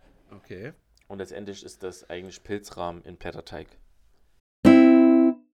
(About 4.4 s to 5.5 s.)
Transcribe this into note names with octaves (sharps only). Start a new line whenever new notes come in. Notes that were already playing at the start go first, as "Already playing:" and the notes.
C4 E4